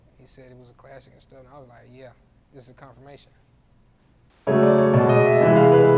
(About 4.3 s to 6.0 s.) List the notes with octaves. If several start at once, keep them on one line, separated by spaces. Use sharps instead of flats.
C#3 F#3 A3 C#5
D5
C#5
B2 G#3 D5
D#5
E5
C3 E3 G#3 E5
F5
B4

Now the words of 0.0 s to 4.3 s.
He said it was a classic and stuff. And I was like, yeah, this is a confirmation.